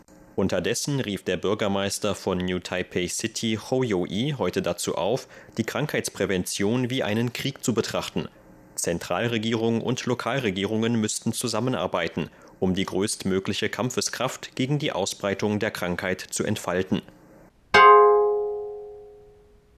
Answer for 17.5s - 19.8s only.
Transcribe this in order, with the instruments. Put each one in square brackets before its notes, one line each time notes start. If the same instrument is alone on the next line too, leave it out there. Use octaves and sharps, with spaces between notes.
[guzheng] G#4 C5 F5 F#5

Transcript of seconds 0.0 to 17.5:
Unterdessen rief der Bürgermeister von New Taipei City Ho Yo-i heute dazu auf, die Krankheitsprävention wie einen Krieg zu betrachten. Zentralregierung und Lokalregierungen müssten zusammenarbeiten, um die größtmögliche Kampfeskraft gegen die Ausbreitung der Krankheit zu entfalten.